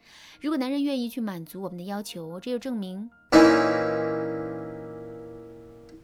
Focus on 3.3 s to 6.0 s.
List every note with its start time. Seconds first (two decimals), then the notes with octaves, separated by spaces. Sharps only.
3.33 A#2 E3 C#4 D#4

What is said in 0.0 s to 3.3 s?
如果男人愿意去满足我们的要求，这就证明